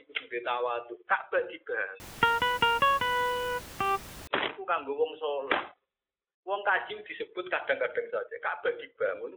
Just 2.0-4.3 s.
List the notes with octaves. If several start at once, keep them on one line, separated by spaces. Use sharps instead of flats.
A#4
B4
A#4
C#5
B4
G4